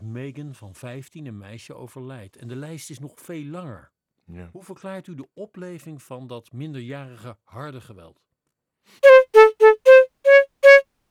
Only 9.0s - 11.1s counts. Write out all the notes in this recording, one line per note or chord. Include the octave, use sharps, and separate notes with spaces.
C#5
C5
A4
A4
C5
C#5
C#5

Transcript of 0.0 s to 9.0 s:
Megan van 15, een meisje, overlijdt. En de lijst is nog veel langer. Ja. Hoe verklaart u de opleving van dat minderjarige harde geweld?